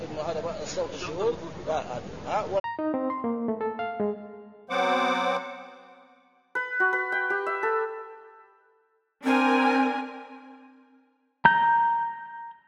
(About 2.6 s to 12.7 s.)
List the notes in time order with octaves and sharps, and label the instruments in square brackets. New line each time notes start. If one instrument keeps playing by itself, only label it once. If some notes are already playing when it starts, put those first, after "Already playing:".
[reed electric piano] A#5
D#4
C4
C6
A#3
A3
A4
F5
G#3
[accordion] F#3 B3 C4 C5 F#5 D6
[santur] B4
F#4
B4
G5
G4
E5
A4
[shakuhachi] C4 [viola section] D4 A#4 G#5
[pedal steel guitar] A#5 G6